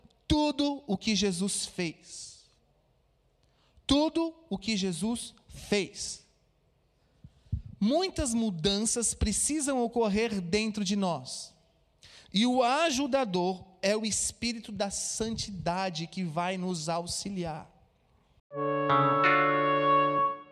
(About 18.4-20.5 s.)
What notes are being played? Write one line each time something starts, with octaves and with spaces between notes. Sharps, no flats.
D3 C#5
C#3 E6
D4 F4 F#4
C#6